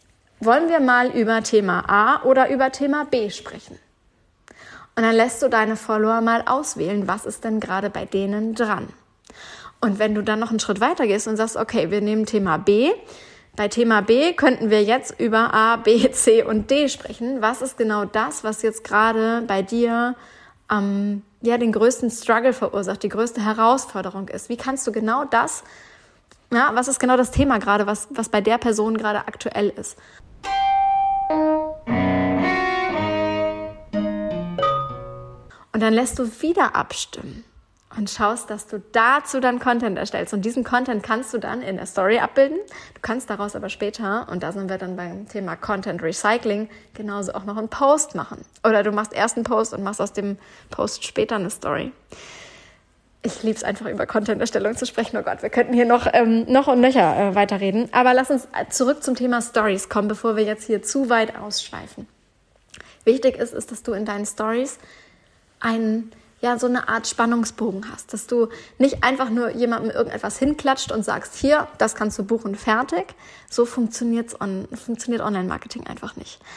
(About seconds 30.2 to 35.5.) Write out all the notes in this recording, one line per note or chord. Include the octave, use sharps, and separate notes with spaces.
G4 G5 C6
D#4
F#2 B2
F4 F#4
G#2 D#4
G#3 D#4 D#5
F3
C#3 C#5 D#6
B2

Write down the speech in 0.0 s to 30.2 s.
wollen wir mal über Thema A oder über Thema B sprechen? Und dann lässt du deine Follower mal auswählen, was ist denn gerade bei denen dran. Und wenn du dann noch einen Schritt weiter gehst und sagst, okay, wir nehmen Thema B, bei Thema B könnten wir jetzt über A, B, C und D sprechen. Was ist genau das, was jetzt gerade bei dir ähm, ja, den größten Struggle verursacht, die größte Herausforderung ist? Wie kannst du genau das ja, was ist genau das Thema gerade, was, was bei der Person gerade aktuell ist?